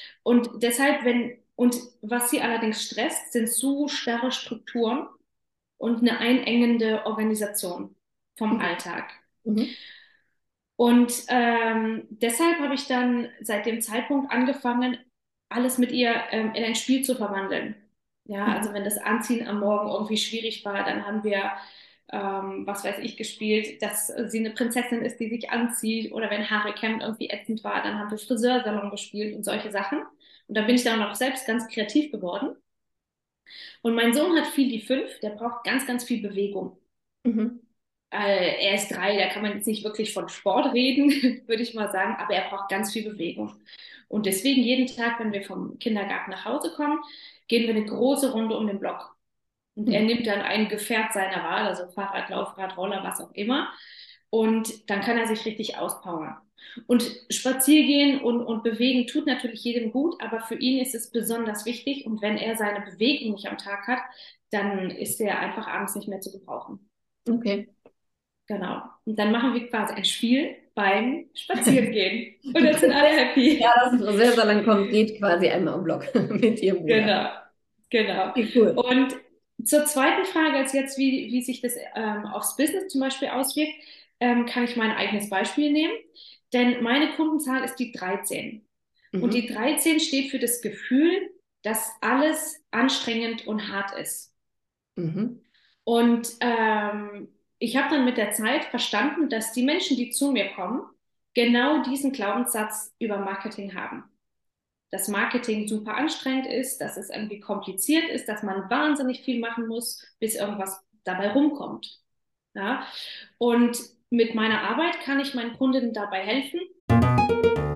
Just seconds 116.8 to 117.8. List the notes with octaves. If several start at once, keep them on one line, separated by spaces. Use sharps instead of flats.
A#2
B2
G#5
A#4
A#4
D2